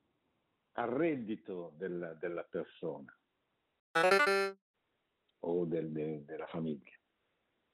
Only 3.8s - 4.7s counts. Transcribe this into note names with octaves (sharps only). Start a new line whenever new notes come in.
E3
F#3
G3
D4
G3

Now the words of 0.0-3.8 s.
al reddito della, della persona